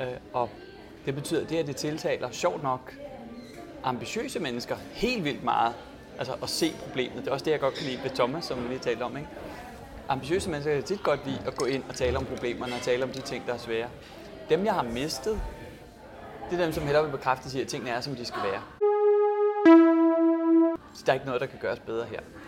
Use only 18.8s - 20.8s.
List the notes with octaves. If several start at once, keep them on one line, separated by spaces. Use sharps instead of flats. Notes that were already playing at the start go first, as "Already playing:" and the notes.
Already playing: G#4
E4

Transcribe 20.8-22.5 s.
Så der er ikke noget, der kan gøres bedre her.